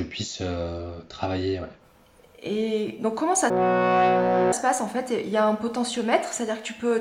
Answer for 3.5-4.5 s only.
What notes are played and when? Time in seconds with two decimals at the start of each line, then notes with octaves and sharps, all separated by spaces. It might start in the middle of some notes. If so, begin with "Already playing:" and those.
Already playing: B2 F#3
3.59 F#4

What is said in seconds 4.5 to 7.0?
se passe en fait? Il y a un potentiomètre, c'est-à-dire que tu peux,